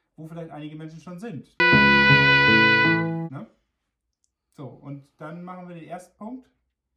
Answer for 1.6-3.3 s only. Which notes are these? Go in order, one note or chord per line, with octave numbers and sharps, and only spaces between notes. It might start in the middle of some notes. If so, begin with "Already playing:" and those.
Already playing: F3 B4
C#2
C#3
A2
E3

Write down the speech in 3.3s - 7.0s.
Ne? So, und dann machen wir den ersten Punkt.